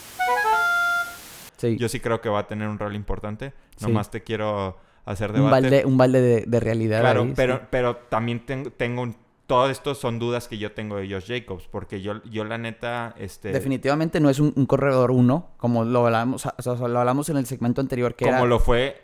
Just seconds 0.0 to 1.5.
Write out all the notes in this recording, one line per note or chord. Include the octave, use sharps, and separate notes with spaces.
F#5
B4
G#5
A4
F5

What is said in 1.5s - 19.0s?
Sí. Yo sí creo que va a tener un rol importante. Sí. Nomás te quiero hacer un debate. balde, un balde de, de realidad. Claro, ahí, pero, sí. pero también ten- tengo un- todo esto son dudas que yo tengo de Josh Jacobs, porque yo, yo la neta, este, Definitivamente no es un, un corredor uno, como lo hablamos, o sea, lo hablamos en el segmento anterior, que como era... lo fue